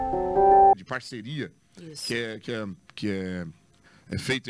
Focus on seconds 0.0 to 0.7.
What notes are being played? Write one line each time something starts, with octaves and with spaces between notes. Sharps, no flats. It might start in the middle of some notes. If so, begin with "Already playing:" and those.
Already playing: C4 A4
F#3
G3 G4
A4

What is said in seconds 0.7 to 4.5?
de parceria, Isso. que, é, que, é, que é, é feita